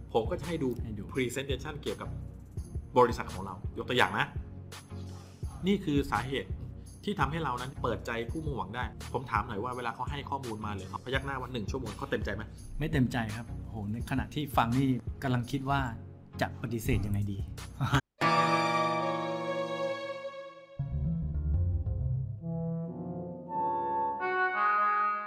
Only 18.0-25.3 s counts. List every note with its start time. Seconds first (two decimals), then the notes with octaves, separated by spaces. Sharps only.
18.21 A#2 E3 D#5 D6
19.01 C#5
20.79 C#3
20.92 D2
21.04 E3
21.22 D2
21.34 D2
21.54 F2
21.72 C#2
21.86 G#2
22.00 C3
22.41 E3
22.87 F2 B2 D3 D#3 F3
23.49 C#2 G2 F4 B4 C#5 A5
24.21 F#4
24.55 G#3
24.79 G#3